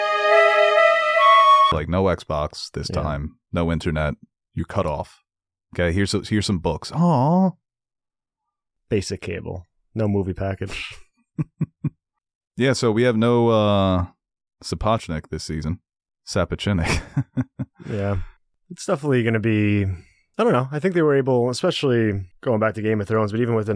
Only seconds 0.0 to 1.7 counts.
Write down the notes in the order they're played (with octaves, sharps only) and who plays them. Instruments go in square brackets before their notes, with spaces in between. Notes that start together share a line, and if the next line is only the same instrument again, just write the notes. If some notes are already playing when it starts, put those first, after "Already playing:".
Already playing: [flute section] G#4 [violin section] D#5
[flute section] E5
E5
C#6